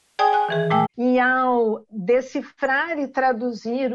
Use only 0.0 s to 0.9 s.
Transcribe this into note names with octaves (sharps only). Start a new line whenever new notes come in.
G#4 D5 G5 G#5 D#6
G#5 F#6
D#3 E3 G#4
A#2 G#3 A3 G5 E6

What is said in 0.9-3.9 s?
E ao decifrar e traduzir